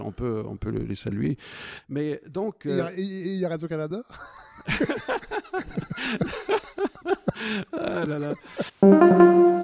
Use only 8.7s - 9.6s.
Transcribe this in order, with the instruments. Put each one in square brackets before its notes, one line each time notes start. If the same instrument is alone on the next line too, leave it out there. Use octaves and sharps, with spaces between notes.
[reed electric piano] G3
D#4
F4
F#3
F4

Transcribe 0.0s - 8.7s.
On peut, on peut les saluer. Mais donc, Et il y euh, a- a Radio-Canada ah là là,